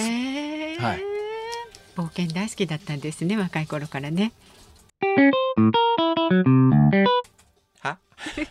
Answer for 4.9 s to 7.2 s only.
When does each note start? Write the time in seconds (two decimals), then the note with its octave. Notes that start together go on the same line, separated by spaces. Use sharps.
5.03 G4
5.18 C#4
5.33 C5
5.58 A2
5.74 A#4
5.98 E4
6.17 E4
6.31 F#3
6.46 C3
6.72 D2
6.93 G3
7.06 B4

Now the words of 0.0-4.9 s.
はい。冒険大好きだったんですね、若い頃からね。